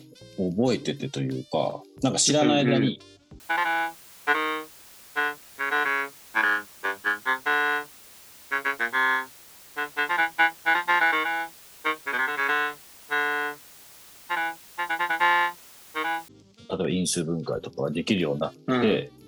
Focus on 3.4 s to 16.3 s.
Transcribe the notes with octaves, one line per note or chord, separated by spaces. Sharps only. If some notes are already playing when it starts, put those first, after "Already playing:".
E3
F3
E3
D3
D#3
D3
C#3
D3
C#3
A2
G#2
G2
G#2
C3
D3
C#3
C#3
A#2
C3
D3
D3
F3
E3
E3
E3
F3
F3
E3
D#3
E3
D#3
C#3
B2
C3
D3
C#3
D3
D3
F3
E3
F3
E3
F3
E3
F3
D#3
E3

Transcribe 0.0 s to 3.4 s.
覚えててというか、なんか知らない間に、